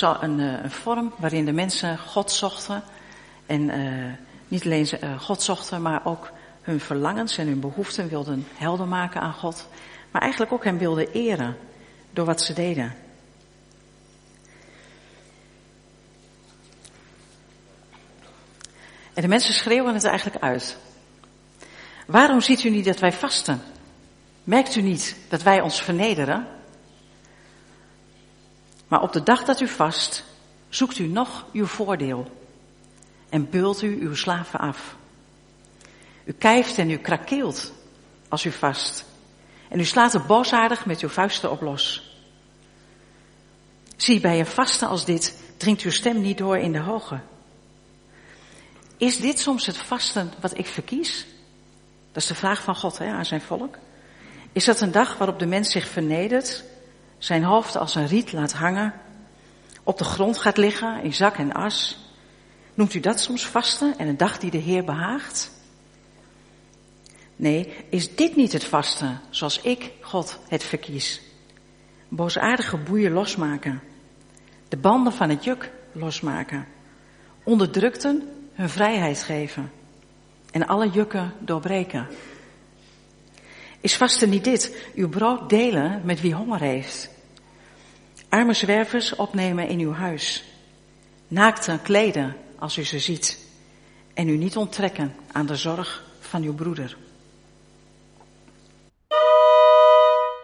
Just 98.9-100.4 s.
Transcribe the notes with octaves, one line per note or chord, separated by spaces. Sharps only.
B4 D#5